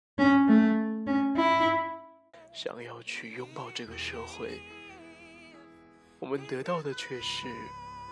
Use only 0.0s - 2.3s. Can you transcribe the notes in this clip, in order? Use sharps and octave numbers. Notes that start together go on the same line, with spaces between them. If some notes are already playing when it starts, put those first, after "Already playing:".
C#4
A3
C#4
E4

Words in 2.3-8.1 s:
想要去拥抱这个社会，我们得到的却是